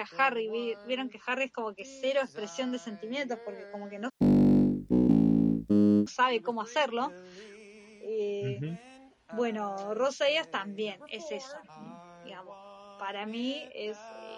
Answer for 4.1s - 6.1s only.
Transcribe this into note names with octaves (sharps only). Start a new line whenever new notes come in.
G1
B1
A1
G#2